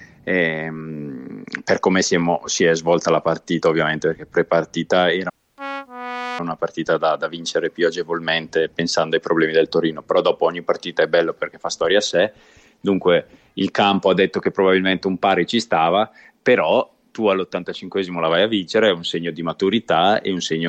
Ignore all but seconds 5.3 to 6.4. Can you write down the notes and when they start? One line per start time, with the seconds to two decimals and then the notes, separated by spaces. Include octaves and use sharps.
5.59 C#4
5.89 B3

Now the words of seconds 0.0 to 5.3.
ehm, per come si è, mo- si è, svolta la partita ovviamente perché pre-partita era